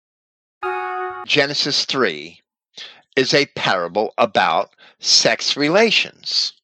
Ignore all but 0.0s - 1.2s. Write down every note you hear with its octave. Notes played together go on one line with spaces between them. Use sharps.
F#4 G#5 D#6 F6